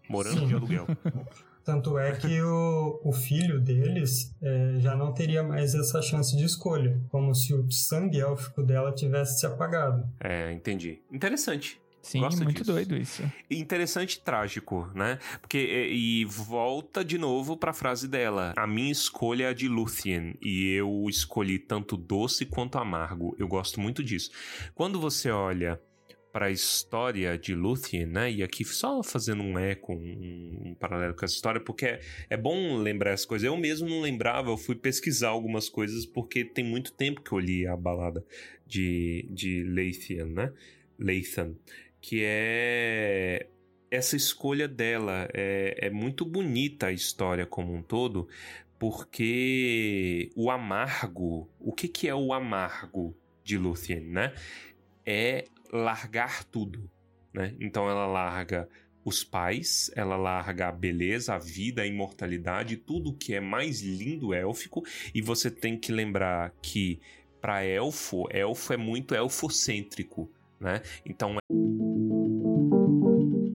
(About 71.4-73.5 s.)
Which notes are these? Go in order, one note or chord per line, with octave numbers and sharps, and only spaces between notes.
E3 A3
A2
E3 A3
A2
E3 A3
A2
E3 A3
D3
G3 A#3
D3
G3 A#3
D3
G3 A#3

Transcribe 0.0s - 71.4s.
morando Sim. de aluguel. Tanto é que o, o filho deles é, já não teria mais essa chance de escolha, como se o sangue élfico dela tivesse se apagado. É, entendi. Interessante. Sim, Gosto muito disso. doido isso. Interessante e trágico, né? Porque e, e volta de novo para a frase dela. A minha escolha é a de Luthien e eu escolhi tanto doce quanto amargo. Eu gosto muito disso. Quando você olha para a história de Luthien, né? E aqui só fazendo um eco, um, um paralelo com essa história, porque é, é, bom lembrar as coisas. Eu mesmo não lembrava, eu fui pesquisar algumas coisas porque tem muito tempo que eu li a balada de, de Leithian, né? Lathan que é essa escolha dela. É, é muito bonita a história como um todo, porque o amargo, o que, que é o amargo de Luthien, né? É largar tudo, né? Então ela larga os pais, ela larga a beleza, a vida, a imortalidade, tudo que é mais lindo élfico, e você tem que lembrar que para elfo, elfo é muito elfocêntrico né? Então,